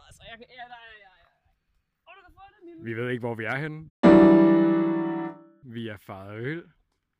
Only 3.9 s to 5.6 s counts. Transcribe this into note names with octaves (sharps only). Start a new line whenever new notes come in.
E3 F#3 G3 D4 E4 D5